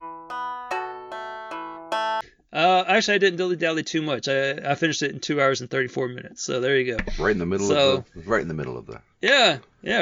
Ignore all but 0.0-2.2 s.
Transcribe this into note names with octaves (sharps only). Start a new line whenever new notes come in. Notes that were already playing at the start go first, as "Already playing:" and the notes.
Already playing: E3
B3
B2 F#4 A4
A3
E3
A3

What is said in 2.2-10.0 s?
Uh, actually, I didn't dilly dally too much. I, I finished it in two hours and 34 minutes. So there you go. Right in the middle so- of the right in the middle of the Yeah, yeah,